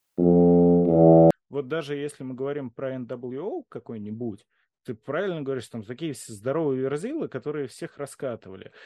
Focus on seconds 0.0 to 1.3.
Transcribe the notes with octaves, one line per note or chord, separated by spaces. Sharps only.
F2
E2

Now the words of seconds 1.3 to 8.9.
вот даже если мы говорим про NWO какой-нибудь, ты правильно говоришь, там такие здоровые верзилы, которые всех раскатывали.